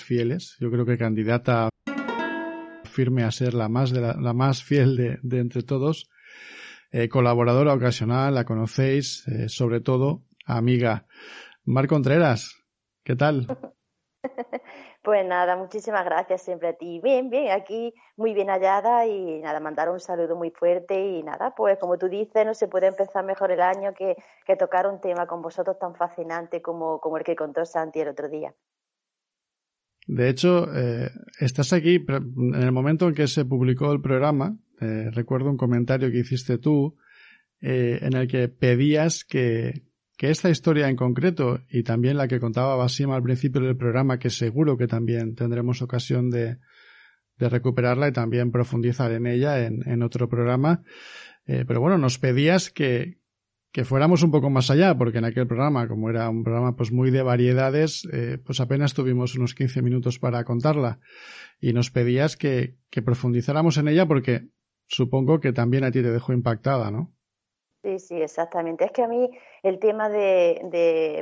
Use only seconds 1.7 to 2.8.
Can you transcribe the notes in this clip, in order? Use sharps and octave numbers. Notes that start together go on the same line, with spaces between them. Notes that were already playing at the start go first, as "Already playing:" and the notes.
C#4
C#4
A#4
E4